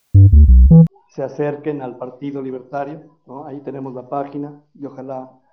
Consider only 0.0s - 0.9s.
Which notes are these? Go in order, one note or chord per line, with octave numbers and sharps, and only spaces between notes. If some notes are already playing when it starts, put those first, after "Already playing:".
G2
D2
B1
E3